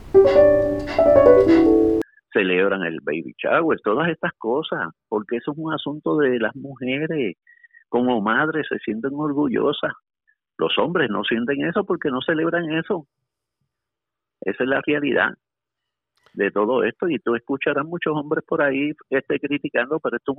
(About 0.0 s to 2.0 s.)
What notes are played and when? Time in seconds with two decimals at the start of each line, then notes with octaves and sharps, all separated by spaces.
0.14 G4
0.25 C#5
0.35 D5
0.98 E5
1.06 D5
1.16 C#5
1.26 B4
1.36 G4
1.46 E4
1.56 F#4
1.66 A4